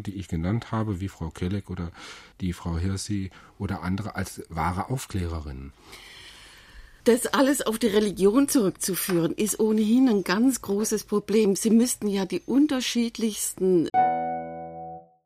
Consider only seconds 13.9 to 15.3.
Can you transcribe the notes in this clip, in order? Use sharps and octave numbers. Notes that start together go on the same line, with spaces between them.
E2 F#5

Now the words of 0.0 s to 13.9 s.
die ich genannt habe, wie Frau Kelleck oder die Frau Hirsi oder andere, als wahre Aufklärerinnen. Das alles auf die Religion zurückzuführen, ist ohnehin ein ganz großes Problem. Sie müssten ja die unterschiedlichsten